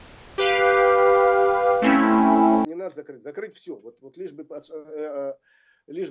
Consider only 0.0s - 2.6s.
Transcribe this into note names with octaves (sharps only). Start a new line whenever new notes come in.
G4 B4 F5
A3 C4 C#4 E4